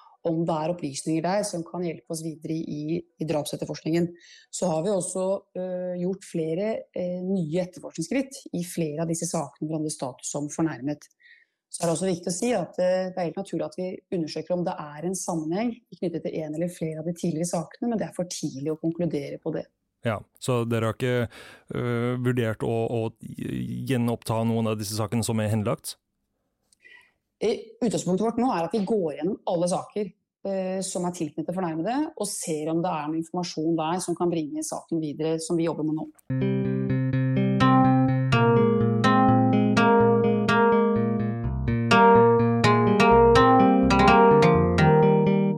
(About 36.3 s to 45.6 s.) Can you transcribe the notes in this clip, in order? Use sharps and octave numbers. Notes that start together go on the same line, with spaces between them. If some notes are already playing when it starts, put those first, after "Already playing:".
Already playing: C3
G3
C3
C3
C3
G3
C3 C4
C3
C3
A#2 A#3
G#3
A#2
G#3 C4
A#2
G#3
G#3 A#3
A#2
G#3
G#3 A#3
G#3
A#2
A#2
C2
A#2
G3 A#3
A#2
A#2
A#2 G#3
G3
A#3
C2
A#2 C4
G3
C2
G3
G#3
G3 A#3
D3
F3
F2
D#3 G3
G3
G3